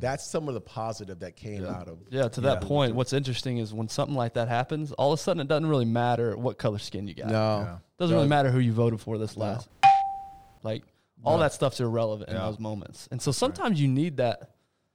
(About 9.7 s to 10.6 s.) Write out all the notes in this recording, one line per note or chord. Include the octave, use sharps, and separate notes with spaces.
G5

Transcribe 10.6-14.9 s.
Like all that stuff's irrelevant in those moments. And so sometimes you need that